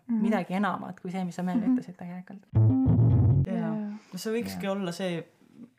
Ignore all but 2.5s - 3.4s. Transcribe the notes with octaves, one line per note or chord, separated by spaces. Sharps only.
A2 G#3
C4
D2 A2 E3 B3
A#2 E3 C#4
F2 G#2 B2
F#1 C#3